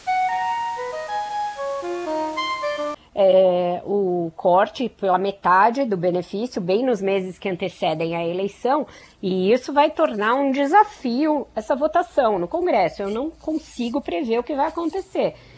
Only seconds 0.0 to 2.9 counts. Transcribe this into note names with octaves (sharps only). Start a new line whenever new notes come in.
F#5
A#5
B4
D#5
G#5
G#5
C#5
F4
D#4
C6
D5
D4